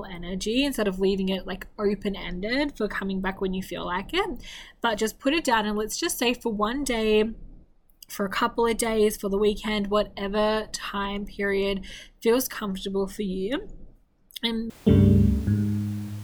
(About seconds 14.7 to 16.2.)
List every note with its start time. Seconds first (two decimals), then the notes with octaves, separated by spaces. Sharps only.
14.87 C#2 G2 C#3 G3 A3
15.47 G#2